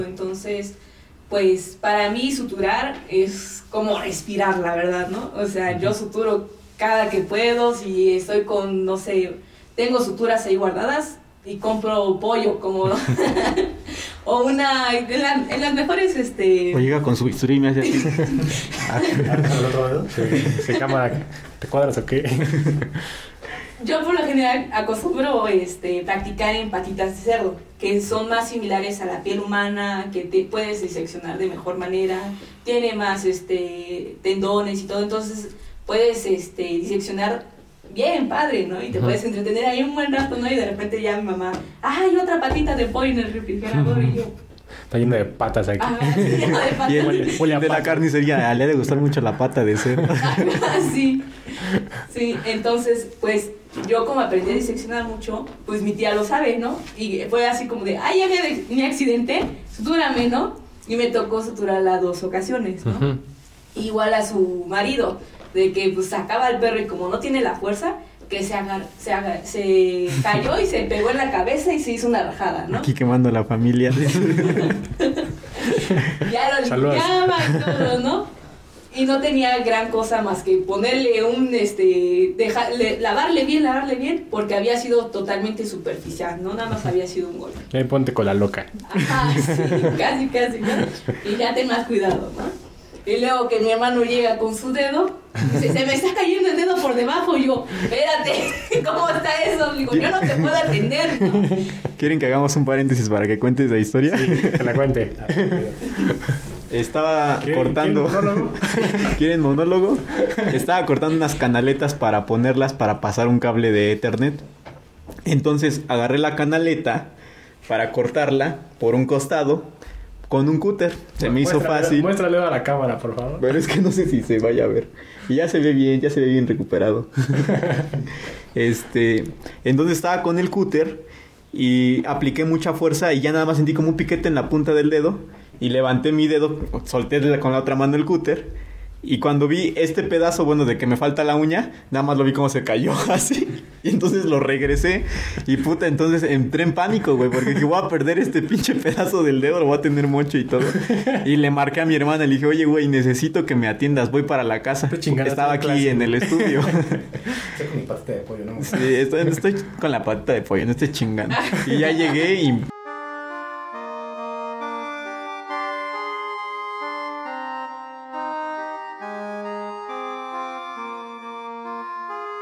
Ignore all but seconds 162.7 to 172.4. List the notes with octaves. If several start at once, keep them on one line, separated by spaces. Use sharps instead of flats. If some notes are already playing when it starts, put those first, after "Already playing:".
Already playing: G#4
D4 D5
F4
A#3 D#5
A#3
D4 D6
G4
D4 C6
G#4
G#4
D4
C4 A#5
C4
D#4 A#5
G4
G#3 G#5
G#4 A#5
C4 D6
F4
A#3
A#3
F4
G#4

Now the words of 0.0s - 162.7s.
Entonces, pues para mí suturar es como respirar, la verdad, ¿no? O sea, yo suturo cada que puedo, si estoy con, no sé, tengo suturas ahí guardadas y compro pollo como... o una... En, la- en las mejores, este... O llega con su bisturí y me hace así. ¿Al otro dedo? Se, se cámara, ¿te cuadras o qué? Yo por lo general acostumbro este, practicar en patitas de cerdo, que son más similares a la piel humana, que te puedes diseccionar de mejor manera, tiene más este, tendones y todo, entonces puedes este, diseccionar bien padre, ¿no? Y te puedes entretener ahí un buen rato, ¿no? Y de repente ya mi mamá, ¡ay, otra patita de pollo en el refrigerador! Y yo, Está lleno de patas aquí. Ajá, sí, lleno de patas. Y el, Huele- huele a de la carnicería, le ha de gustar mucho la pata de cerdo. sí. Sí, entonces, pues yo como aprendí a diseccionar mucho, pues mi tía lo sabe, ¿no? Y fue así como de, ay, ya me, mi accidente, sutúrame, ¿no? Y me tocó suturarla dos ocasiones, ¿no? Igual a su marido, de que pues sacaba el perro y como no tiene la fuerza, que se, agar, se, agar- se cayó y se pegó en la cabeza y se hizo una rajada, ¿no? Aquí quemando a la familia. Ya lo limpiaba y todo, ¿no? Y no tenía gran cosa más que ponerle un, este, dejarle, lavarle bien, lavarle bien, porque había sido totalmente superficial, ¿no? Nada más había sido un golpe. Ahí ponte con la loca. Ajá, sí, casi, casi, ¿no? Y ya ten más cuidado, ¿no? Y luego que mi hermano llega con su dedo, dice, se me está cayendo el dedo por debajo. Y yo, espérate, ¿cómo está eso? Digo, yo no te puedo atender, ¿no? ¿Quieren que hagamos un paréntesis para que cuentes la historia? Que la cuente. Estaba ¿Quieren- cortando. quieren monólogo? ¿Quieren monólogo? Estaba cortando unas canaletas para ponerlas para pasar un cable de Ethernet. Entonces agarré la canaleta para cortarla por un costado con un cúter. Se me hizo Muéstrale- fácil. Muéstrale a la cámara, por favor. Pero es que no sé si se vaya a ver. Y ya se ve bien, ya se ve bien recuperado. este, entonces estaba con el cúter y apliqué mucha fuerza y ya nada más sentí como un piquete en la punta del dedo y levanté mi dedo, solté con la otra mano el cúter y cuando vi este pedazo, bueno, de que me falta la uña, nada más lo vi como se cayó así. Y entonces lo regresé y puta, entonces entré en pánico, güey, porque dije, voy a perder este pinche pedazo del dedo, lo voy a tener mocho y todo. Y le marqué a mi hermana, le dije, oye, güey, necesito que me atiendas, voy para la casa. Estaba esta aquí clase. en el estudio. Estoy con mi patita de pollo, ¿no? Sí, estoy, estoy con la patita de pollo, no estoy chingando. Y ya llegué y